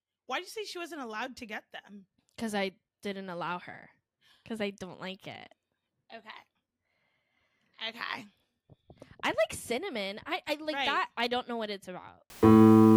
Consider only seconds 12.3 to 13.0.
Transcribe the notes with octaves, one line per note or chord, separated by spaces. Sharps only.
A2